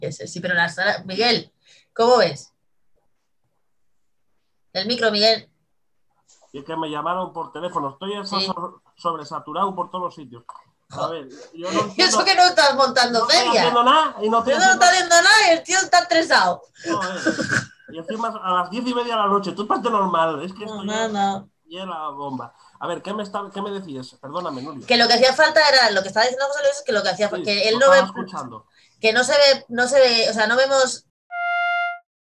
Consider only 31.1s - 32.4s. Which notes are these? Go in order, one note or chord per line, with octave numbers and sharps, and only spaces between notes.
F5